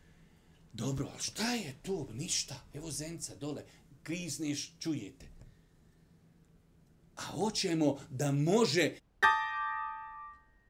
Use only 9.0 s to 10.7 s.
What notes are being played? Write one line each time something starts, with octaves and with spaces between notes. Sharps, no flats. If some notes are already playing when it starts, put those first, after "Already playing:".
A5 D6 D#6 G6 A6 A#6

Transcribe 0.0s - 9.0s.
Dobro, ali šta je to? Ništa. Evo Zenca dole, krizniš, čujete a hoćemo da može